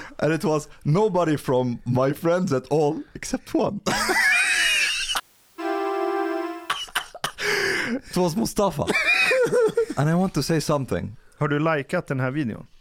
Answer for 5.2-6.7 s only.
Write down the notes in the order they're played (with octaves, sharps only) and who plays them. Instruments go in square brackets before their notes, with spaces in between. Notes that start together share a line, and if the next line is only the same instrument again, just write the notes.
[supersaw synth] E4 F4 E7 [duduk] G4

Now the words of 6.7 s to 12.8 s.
it was Mustafa. and I want to say something. Har du likat den här videon?